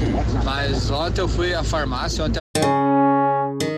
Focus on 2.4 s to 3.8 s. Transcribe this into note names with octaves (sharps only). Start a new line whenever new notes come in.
D#3
C#3 C#4
D#3